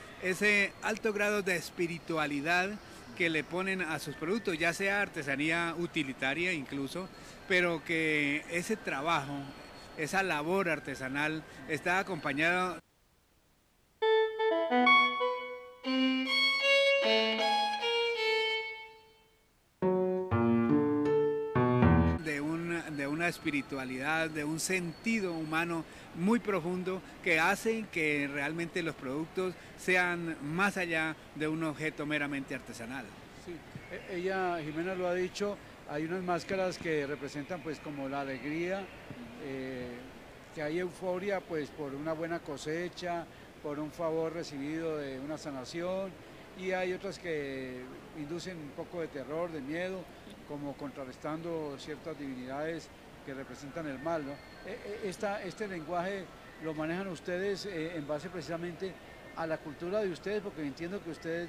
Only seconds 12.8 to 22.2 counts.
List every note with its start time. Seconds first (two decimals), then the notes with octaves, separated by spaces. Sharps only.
14.02 A4
14.39 A4
14.51 E4
14.71 B3
14.86 C#6
15.21 B4
15.84 C4
16.27 C#6
16.61 C#5
17.02 A3
17.40 G#5
17.81 A#4
18.16 A4
19.82 F#3
20.31 A#2
20.69 D3
21.05 A4
21.55 B2
21.82 E2